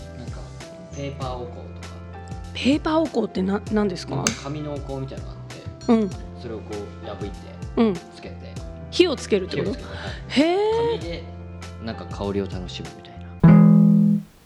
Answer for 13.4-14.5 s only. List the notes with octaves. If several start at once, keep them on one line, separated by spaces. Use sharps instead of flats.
E3 G#3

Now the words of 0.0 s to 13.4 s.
かペーパーお香とか。ペーパーお香ってな何ですか？紙のお香みたいなのがあってうん。それをこう破いてうん。つけて。火をつけるってこと？はい。へえ紙でなんか香りを楽しむみたいな